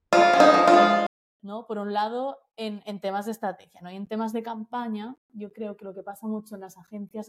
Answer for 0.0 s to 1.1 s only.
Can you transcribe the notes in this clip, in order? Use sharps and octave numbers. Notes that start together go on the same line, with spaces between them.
F3 F4
C#4
D#4
F3
F4
G#3